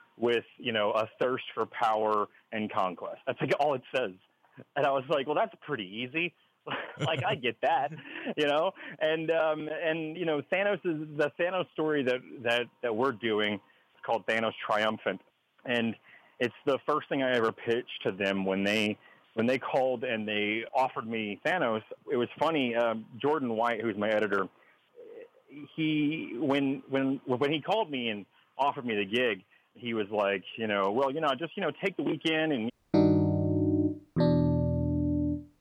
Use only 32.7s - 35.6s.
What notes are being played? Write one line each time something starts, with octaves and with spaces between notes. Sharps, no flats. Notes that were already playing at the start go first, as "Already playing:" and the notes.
G2 D#3 D4 D#4 F#4
E2 B2 D4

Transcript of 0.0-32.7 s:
with, you know, a thirst for power and conquest. That's like all it says. And I was like, well, that's pretty easy. like I get that, you know, and um, and you know, Thanos is the Thanos story that that that we're doing. Called Thanos Triumphant, and it's the first thing I ever pitched to them when they when they called and they offered me Thanos. It was funny. Um, Jordan White, who's my editor, he when when when he called me and offered me the gig, he was like, you know, well, you know, just you know, take the weekend and